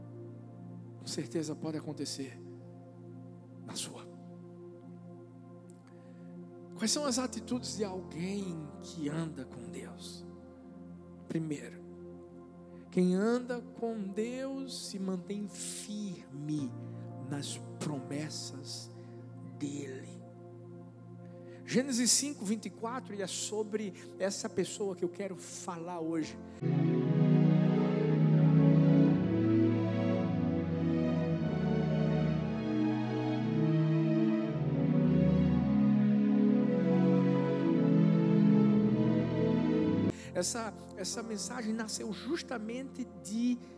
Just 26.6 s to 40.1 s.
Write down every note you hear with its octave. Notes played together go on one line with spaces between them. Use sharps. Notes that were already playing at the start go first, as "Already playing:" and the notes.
Already playing: C#3 E3 B3 F#4
D#3 F#3 B3 D#4 G#4
A4
E2 D#3 F#3 A3 C#4
B4
A2 F#3 B3 E4
C#5
F#2 E3 B3
D#5
D#2 D#3 F#3 A3 F#5
D#5
B2 A3 D#4 G#5
F#5
D#3 A3 E4 D#5
D#5
D#2 C#3 F#3 B3
C#5
C#3 G#3 B3
C#3 F#3 B3 E4 B4
B4
C#3 E3 G#3 A4
A4
E2 B2 A3 D#4 B4
A4
G#2 F#3 C#4 E4 B4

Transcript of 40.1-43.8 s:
Essa, essa mensagem nasceu justamente de